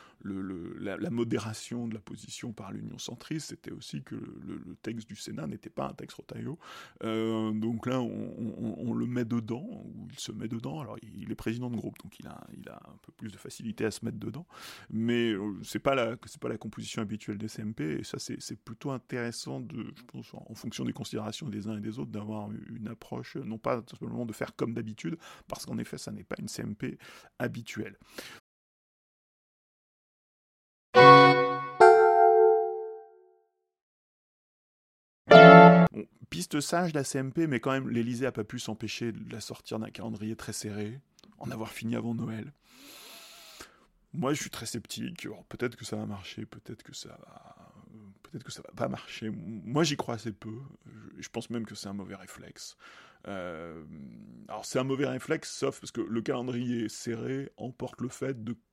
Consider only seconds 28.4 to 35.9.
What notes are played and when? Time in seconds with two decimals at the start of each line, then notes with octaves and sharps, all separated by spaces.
30.94 C#3 F#4 B4 C#6
31.80 F#4 A4 F5 G5
35.31 E3 F3 C#4 A4 D5 E5 F5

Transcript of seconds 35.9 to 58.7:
Piste sage, la CMP, mais quand même, l'Elysée a pas pu s'empêcher de la sortir d'un calendrier très serré, en avoir fini avant Noël. Moi, je suis très sceptique. Peut-être que ça va marcher, peut-être que ça va, peut-être que ça va pas marcher. Moi, j'y crois assez peu. Je, pense même que c'est un mauvais réflexe. Euh, alors, c'est un mauvais réflexe, sauf parce que le calendrier serré emporte le fait de